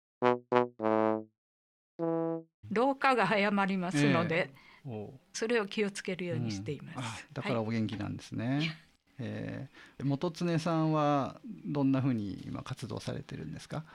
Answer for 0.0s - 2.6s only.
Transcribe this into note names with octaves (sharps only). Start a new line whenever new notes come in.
B2
B2
A2
E3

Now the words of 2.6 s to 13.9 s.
老化が早まりますので、それを気をつけるようにしています。うんあだからはいお元気なんですね。えー元常さんはどんな風に今活動されてるんですか？